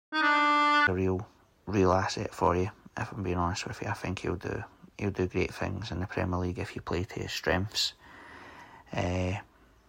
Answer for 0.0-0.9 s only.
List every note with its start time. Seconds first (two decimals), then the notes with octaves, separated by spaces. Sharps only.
0.13 D#4
0.22 D4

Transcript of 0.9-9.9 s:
a real real asset for you. If I'm being honest with you, I think he'll do he'll do great things in the Premier League if you play to his strengths. Uh,